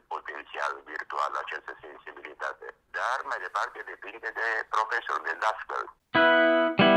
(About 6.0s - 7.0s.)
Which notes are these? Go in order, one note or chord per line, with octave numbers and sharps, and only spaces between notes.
B3 E4 B4
G3 B3 E4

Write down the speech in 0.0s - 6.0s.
potențial virtual, această sensibilitate. Dar mai departe depinde de profesor, de dascăl